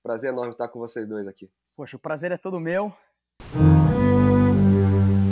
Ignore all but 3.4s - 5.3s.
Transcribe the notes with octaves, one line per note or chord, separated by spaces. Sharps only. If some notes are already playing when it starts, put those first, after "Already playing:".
F2 D#3
G1 B3
G2 G3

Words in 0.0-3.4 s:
Prazer enorme estar com vocês dois aqui. Poxa, o prazer é todo meu.